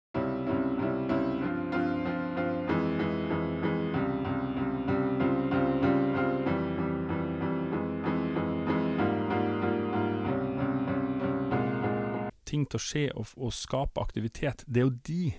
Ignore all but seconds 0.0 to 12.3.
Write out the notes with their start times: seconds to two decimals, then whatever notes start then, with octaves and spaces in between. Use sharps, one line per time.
0.14 C#2 C3 G3 C#4 E4
0.47 C#2 C3 G3 C#4 E4
0.78 C#2 C3 G3 C#4 E4
1.09 C#2 C3 G3 C#4 E4
1.41 G2 F3 C4 F4
1.72 G2 F3 C4 F4
2.05 G2 F3 C4 F4
2.35 G2 F3 C4 F4
2.67 F2 E3 G#3
2.99 F2 E3 G#3
3.30 F2 E3 G#3
3.62 F2 E3 G#3
3.94 C#2 C3 G3
4.25 C#2 C3 G3
4.57 C#2 C3 G3
4.88 C#2 C3 G3
5.20 C#2 C#3 G3 C4 F4
5.51 C#2 C#3 G3 C4 F4
5.82 C#2 C#3 G3 C4 F4
6.14 C#2 C#3 G3 C4 F4
6.46 F2 E3 G3
6.78 F2 E3 G3
7.09 F2 E3 G3
7.40 F2 E3 G3
7.72 F2 E3 G#3
8.04 F2 E3 G#3
8.35 F2 E3 G#3
8.66 F2 E3 G#3
8.98 G#2 G3 A#3 F4
9.30 G#2 G3 A#3 F4
9.61 G#2 G3 A#3 F4
9.93 G#2 G3 A#3 F4
10.25 C#2 C3 G3 C#4
10.57 C#2 C3 G3 C#4
10.87 C#2 C3 G3 C#4
11.20 C#2 C3 G3 C#4
11.51 C2 A#2 G#3
11.82 C2 A#2 G#3
12.14 G#3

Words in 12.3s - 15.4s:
ting til å skje og, og skape aktivitet, det er jo de